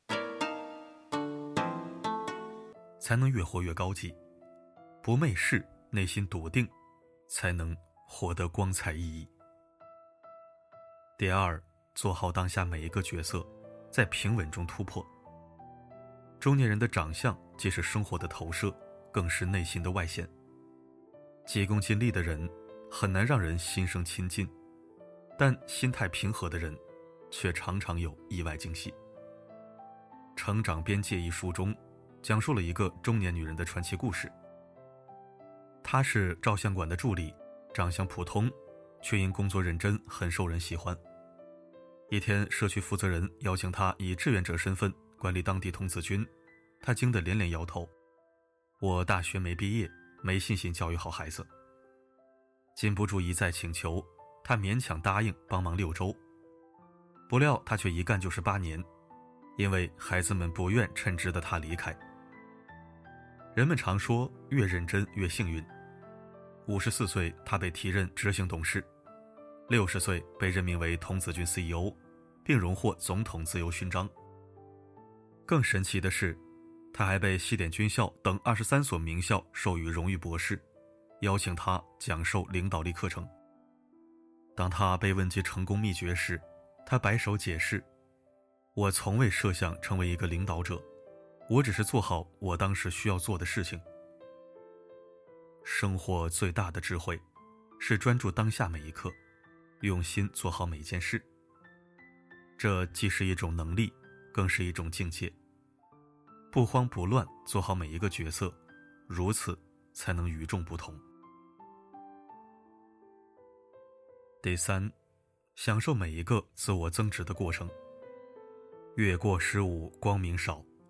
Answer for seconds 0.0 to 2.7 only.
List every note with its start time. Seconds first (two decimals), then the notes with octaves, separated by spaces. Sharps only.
0.09 B3 E4 A#4 C#5 D5
0.41 D#4 F5 A5
1.12 D3 F#4
1.57 E3 F3 C4 E4 C5 D#5
2.04 A3
2.28 F#4